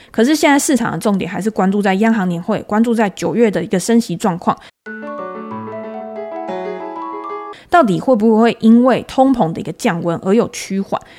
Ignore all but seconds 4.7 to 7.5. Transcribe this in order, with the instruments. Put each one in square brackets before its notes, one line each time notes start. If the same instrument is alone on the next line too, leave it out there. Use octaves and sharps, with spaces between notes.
[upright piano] A3 [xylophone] F#6
[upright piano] D4 [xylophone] C#6
[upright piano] F#3 [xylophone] D6
[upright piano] A3
[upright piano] A2 [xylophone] B5
[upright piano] A3
[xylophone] E5
[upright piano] A3
[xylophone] F#5
[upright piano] A3
[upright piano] G#4 [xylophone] E5
[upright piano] E4 [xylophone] F#5
[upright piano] F#3 [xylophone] G#5
[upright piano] G#4
[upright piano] E4 [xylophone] A5
[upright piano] E4 [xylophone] B5
[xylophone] C#6
[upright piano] G#4
[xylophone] D6
[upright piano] G#4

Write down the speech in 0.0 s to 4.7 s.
可是现在市场的重点还是关注在央行年会，关注在九月的一个升息状况，